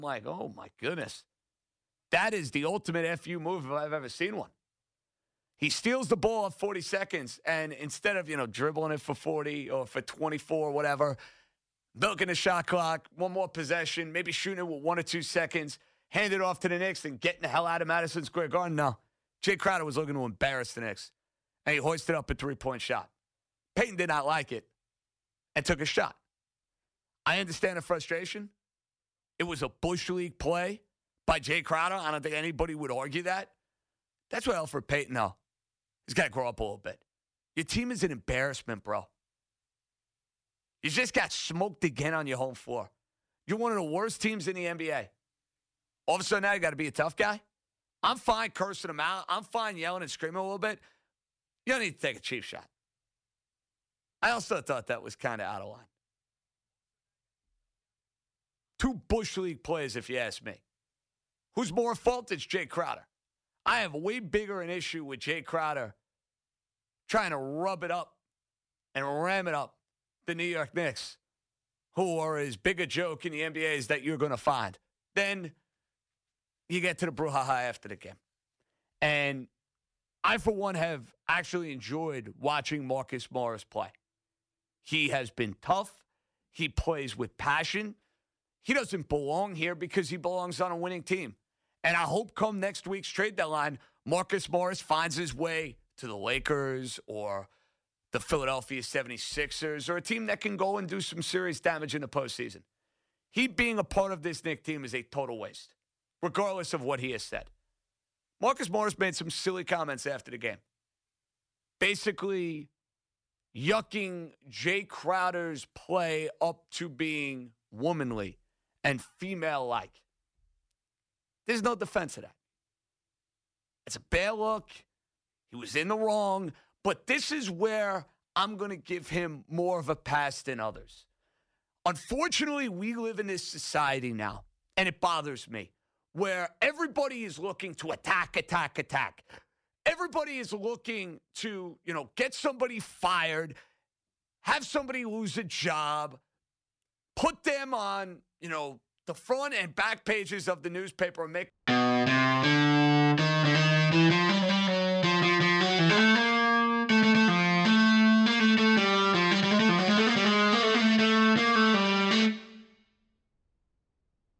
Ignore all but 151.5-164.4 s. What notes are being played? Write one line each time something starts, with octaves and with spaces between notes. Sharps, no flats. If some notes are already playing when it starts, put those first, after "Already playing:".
B2
C3
D3
D#3
D3
D#3
E3
F3
G3
F#3
G3
F#3
F3
F3
F3
F#3
E3
G#3
A3
A#3
A3
A3
A3
F3
A3
A#3
A3
A3
G3
F3
G3
G3
G#3
A3
F3
F#3
G#3
A3
A#3
G3
G#3
A#3
A3
A#3
A3
A3
A#3
A3
G3
A3